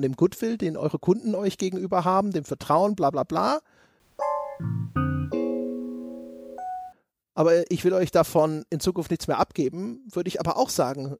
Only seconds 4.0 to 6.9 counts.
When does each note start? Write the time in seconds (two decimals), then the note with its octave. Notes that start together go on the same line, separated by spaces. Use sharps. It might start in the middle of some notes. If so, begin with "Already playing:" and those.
4.19 C#5 D5 G#5 A5 C6
4.60 A2 C3 E3
4.96 F2 D3 C4 D#6 F#6
5.32 B3 E4 G#4 C5 C#5
6.58 F#5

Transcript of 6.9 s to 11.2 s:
Aber ich will euch davon in Zukunft nichts mehr abgeben, würde ich aber auch sagen,